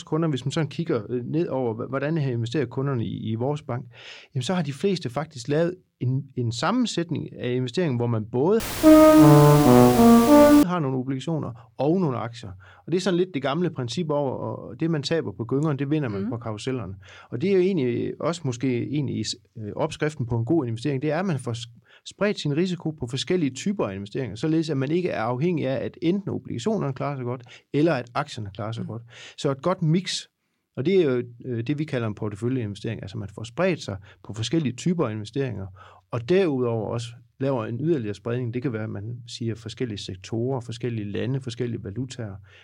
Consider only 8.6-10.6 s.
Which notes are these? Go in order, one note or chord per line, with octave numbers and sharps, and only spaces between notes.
D#4
D3
B2
A#3
D4